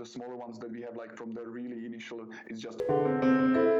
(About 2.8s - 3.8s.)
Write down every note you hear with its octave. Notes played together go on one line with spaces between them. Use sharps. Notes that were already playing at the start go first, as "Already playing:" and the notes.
Already playing: G#4 B4
D3
C4
C4
C4
E4 A4 C5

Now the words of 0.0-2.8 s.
the smaller ones that we have like from the really initial, it's just